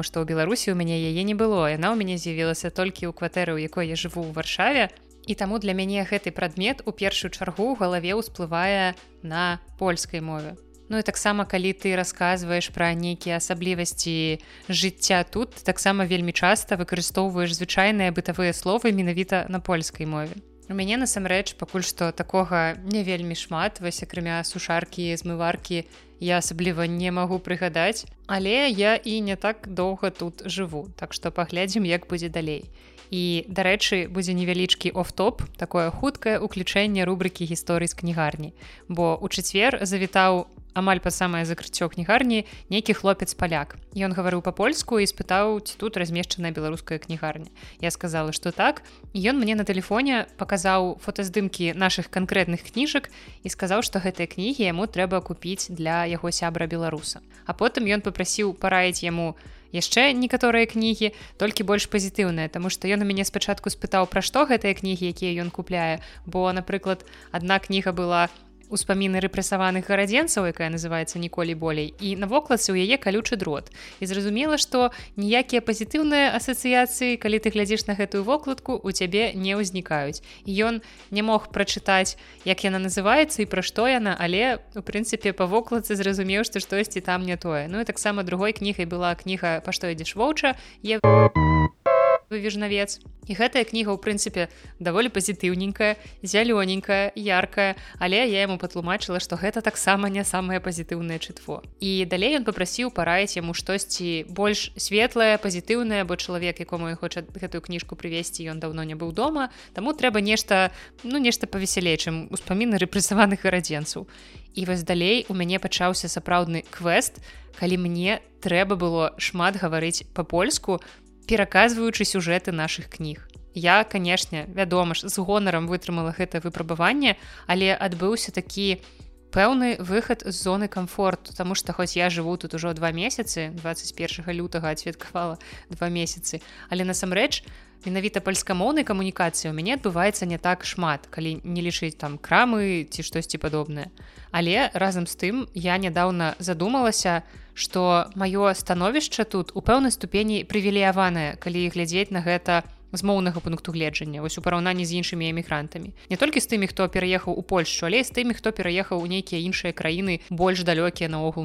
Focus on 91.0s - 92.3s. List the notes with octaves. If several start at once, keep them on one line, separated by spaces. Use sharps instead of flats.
A2 G#4 C#5 D5 C6
D#2 B5
C5 C#5 E5